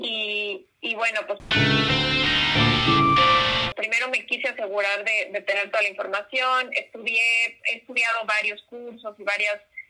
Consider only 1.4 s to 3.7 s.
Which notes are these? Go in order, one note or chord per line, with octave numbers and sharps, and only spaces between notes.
C#2 D3 A3 F#6
D2 C4
B2 D#4
D2 A#2 A4 G5 D6
G1 A2 C#3 D6
A#2 A3 C5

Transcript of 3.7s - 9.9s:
primero me quise asegurar de, de tener toda la información, estudié, he estudiado varios cursos y varias